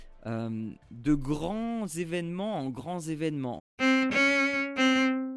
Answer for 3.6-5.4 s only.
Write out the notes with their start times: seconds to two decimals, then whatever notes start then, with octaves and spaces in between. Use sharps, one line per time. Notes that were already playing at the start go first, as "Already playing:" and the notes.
3.80 C4
4.12 C#4
4.77 C4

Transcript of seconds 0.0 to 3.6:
euh, de grands événements en grands événements.